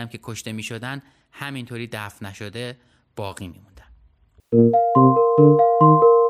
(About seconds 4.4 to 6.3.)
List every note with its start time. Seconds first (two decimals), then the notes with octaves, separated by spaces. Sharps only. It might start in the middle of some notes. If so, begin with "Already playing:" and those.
4.52 A#2 A#4
4.74 F5
4.95 C3 C6
5.16 A#4
5.38 D3 A#4
5.59 F5
5.81 D#3 C6
6.02 A#4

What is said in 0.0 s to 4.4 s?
هم که کشته می‌شدن همینطوری دفن نشده باقی میموندن.